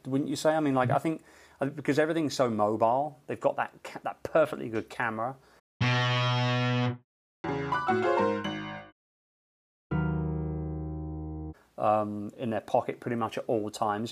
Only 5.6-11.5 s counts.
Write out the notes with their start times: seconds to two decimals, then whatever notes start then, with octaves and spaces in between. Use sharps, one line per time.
5.81 B2
7.44 E2 C#3
7.72 B5 D6 F#6
7.87 A2 F#4 E6
8.02 F4 G#4 C5 C#5
8.17 G#2 A#4 C5 A#5
8.44 G#1 F#7
9.91 D#2 F#3 B4 F6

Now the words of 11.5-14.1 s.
um, in their pocket pretty much at all times.